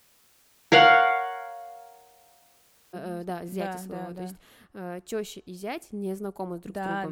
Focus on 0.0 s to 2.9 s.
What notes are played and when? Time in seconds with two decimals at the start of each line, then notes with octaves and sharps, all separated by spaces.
0.72 A#4 C#5 F5 F#5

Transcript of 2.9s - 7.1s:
Э, э, да, зятя да, своего. Да, то да. есть э, теща и зять не знакомы друг да, с другом.